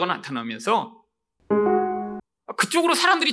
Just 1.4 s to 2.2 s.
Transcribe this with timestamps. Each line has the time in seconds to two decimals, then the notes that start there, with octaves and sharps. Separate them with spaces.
1.50 G#3
1.66 F#4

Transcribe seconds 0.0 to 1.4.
나타나면서